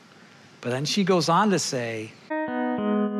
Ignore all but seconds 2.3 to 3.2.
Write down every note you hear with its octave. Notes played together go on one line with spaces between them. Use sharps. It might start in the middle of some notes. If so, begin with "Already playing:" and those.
Already playing: D#4
B3
G#3